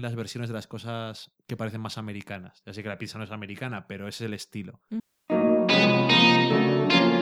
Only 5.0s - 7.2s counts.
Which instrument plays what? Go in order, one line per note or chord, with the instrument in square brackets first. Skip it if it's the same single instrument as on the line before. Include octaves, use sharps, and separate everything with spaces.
[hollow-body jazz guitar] A2 F#3 A#3 D#4
[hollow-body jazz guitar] C3 F3 G#3 C#4 [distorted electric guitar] B3
[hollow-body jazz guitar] C3 F3 A#3 [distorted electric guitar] D#4
[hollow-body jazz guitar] C#3 F#3 A3 D4
[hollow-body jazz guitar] F3 A#3 C#4 [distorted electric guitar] F4